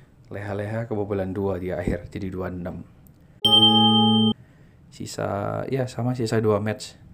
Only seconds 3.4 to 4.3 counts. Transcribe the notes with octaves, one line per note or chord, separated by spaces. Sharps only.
A2 G#4 G7